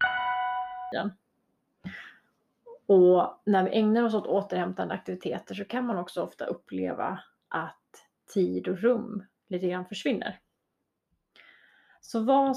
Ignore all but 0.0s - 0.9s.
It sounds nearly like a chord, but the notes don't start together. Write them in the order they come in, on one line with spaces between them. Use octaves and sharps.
F#6 F#5 B5